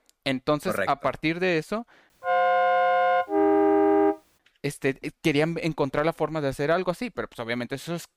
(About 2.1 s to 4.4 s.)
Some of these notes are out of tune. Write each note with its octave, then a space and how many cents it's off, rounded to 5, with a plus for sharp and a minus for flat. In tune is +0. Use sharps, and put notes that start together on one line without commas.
C5 +0 F5 +45
D#4 +15 G4 +40